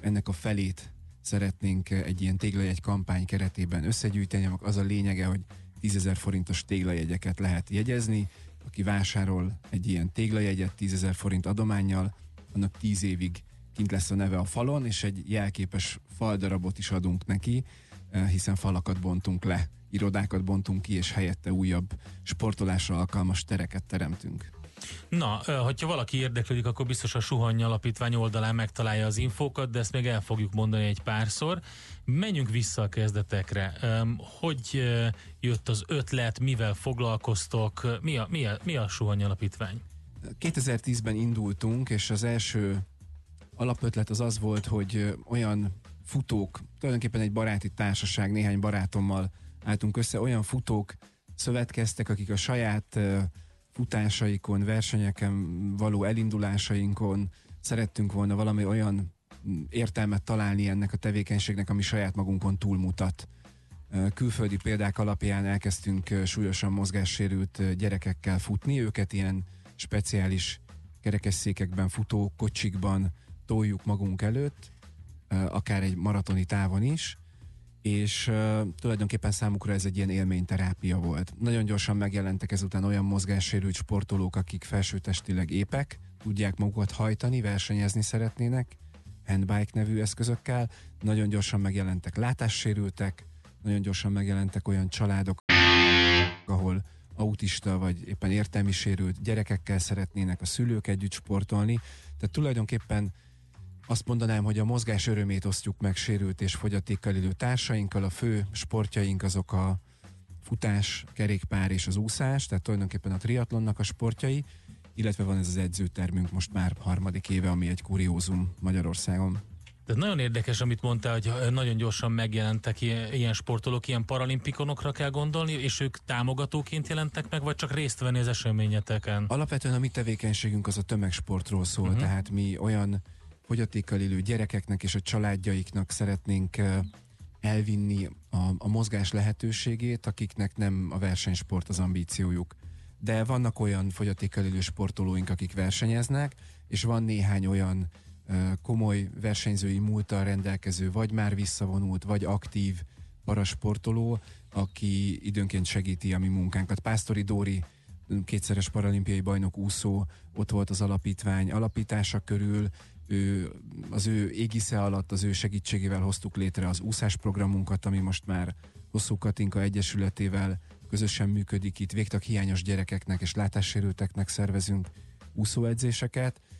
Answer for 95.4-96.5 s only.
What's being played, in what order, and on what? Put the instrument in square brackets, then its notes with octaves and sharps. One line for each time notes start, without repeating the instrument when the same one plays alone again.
[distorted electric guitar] F2